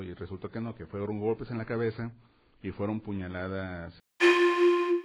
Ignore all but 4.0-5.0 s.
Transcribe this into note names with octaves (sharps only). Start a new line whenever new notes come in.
F4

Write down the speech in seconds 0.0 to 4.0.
y resultó que no, que fueron golpes en la cabeza y fueron puñaladas